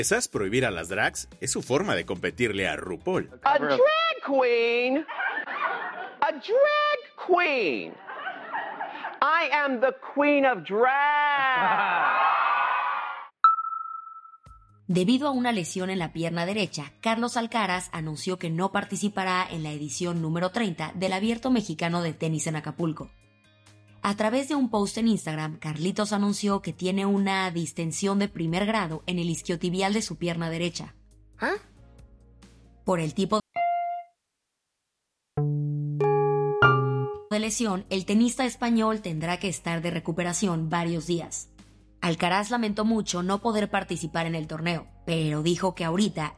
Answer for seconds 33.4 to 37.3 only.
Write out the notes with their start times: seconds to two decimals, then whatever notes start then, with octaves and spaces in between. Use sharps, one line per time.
33.56 F5
35.37 D3
36.00 G#4 G#5
36.62 C3 D6 F6